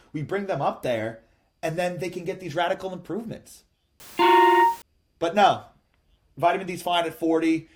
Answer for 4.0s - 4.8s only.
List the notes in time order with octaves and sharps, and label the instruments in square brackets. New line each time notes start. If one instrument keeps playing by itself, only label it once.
[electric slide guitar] F4 F#4 [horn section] A#5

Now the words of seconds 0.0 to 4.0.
We bring them up there, and then they can get these radical improvements.